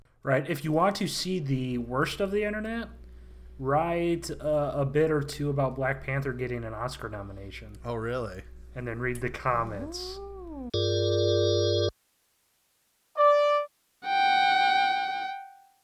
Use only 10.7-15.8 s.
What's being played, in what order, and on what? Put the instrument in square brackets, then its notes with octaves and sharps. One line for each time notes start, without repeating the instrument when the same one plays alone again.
[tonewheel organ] G2 F4 G#4 A#4 D5
[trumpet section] D5
[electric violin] F#5 G5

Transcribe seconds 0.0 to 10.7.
Right. If you want to see the worst of the internet, write uh, a bit or two about Black Panther getting an Oscar nomination, oh really? and then read the comments.